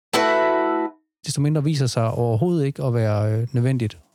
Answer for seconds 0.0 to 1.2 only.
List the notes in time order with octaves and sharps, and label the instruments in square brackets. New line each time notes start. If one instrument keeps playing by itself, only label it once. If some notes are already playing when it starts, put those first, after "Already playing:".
[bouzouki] A3 E4 F#4 B4